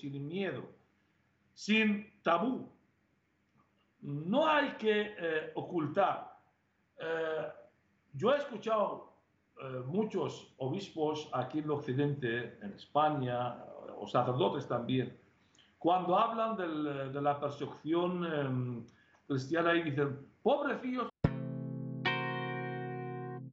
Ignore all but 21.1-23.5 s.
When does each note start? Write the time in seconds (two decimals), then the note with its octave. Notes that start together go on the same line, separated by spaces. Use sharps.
21.24 C3 E3 A3
22.06 F#4 A#4 C5